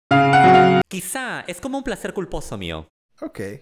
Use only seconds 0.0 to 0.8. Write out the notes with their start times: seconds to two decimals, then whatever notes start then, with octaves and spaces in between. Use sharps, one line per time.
0.11 C#3 F5
0.33 F#5
0.44 F#3 F#5
0.54 F5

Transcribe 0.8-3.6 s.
Quizá es como un placer culposo mío. Ok.